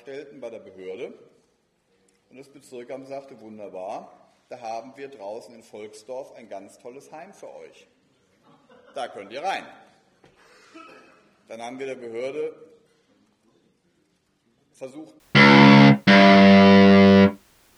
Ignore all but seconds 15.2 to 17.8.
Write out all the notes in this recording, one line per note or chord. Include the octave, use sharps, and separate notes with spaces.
C#2
G2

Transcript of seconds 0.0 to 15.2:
stellten bei der Behörde. Und das Bezirkamt sagte, wunderbar, da haben wir draußen in Volksdorf ein ganz tolles Heim für euch. Da könnt ihr rein. Dann haben wir der Behörde versucht